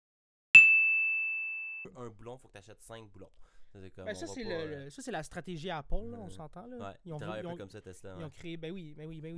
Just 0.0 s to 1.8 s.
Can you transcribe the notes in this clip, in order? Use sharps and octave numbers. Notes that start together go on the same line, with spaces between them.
E7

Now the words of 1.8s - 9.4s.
veux un boulon, faut que tu achètes 5 boulons. Comme, Ben, ça, c'est pas, le, le- ça, c'est la stratégie Apple, là, on Mhm. s'entend. Là. Ouais, ils, ont, ils ont- comme ça, Tesla. ils ont créé. Ben oui, ben oui, ben oui.